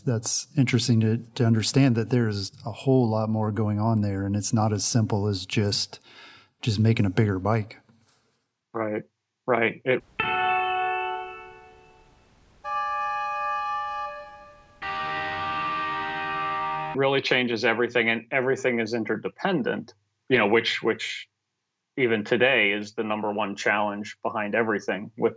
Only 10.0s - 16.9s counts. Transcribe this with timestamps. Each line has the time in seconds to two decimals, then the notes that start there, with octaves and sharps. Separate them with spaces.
10.20 F#4 A4
12.64 D5 G#5
14.83 D#4 G4